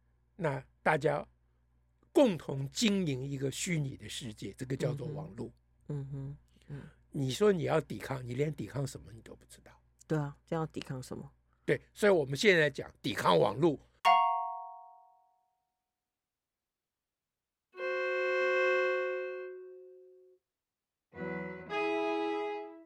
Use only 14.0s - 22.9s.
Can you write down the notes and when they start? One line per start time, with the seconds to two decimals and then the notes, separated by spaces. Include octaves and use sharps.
14.05 F5 F#5 A#5 C#6
17.76 F#4 C5
21.13 E2 F#3 B4
21.70 E4 G#4 E5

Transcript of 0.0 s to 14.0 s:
那大家共同经营一个虚拟的世界，这个叫做网络，嗯哼，嗯。你说你要抵抗，你连抵抗什么你都不知道。对啊，这样抵抗什么？对，所以我们现在讲抵抗网络，